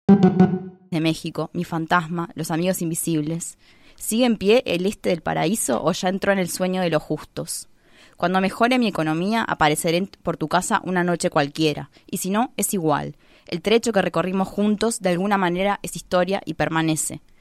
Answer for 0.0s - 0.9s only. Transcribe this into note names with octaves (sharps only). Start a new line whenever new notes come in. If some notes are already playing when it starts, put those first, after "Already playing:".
G3
F#3
F#3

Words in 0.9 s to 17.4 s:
de México, mi fantasma, los amigos invisibles? ¿Sigue en pie el este del paraíso o ya entró en el sueño de los justos? Cuando mejore mi economía, apareceré por tu casa una noche cualquiera, y si no, es igual. El trecho que recorrimos juntos de alguna manera es historia y permanece.